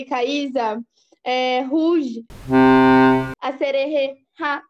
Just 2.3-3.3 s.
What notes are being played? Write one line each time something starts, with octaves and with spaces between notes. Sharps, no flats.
C3